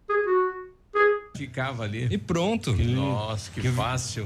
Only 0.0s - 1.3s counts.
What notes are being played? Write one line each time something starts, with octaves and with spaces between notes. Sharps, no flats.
G#4
F#4
G#4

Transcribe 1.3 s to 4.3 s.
ficava ali. E pronto. Nossa, que, fácil.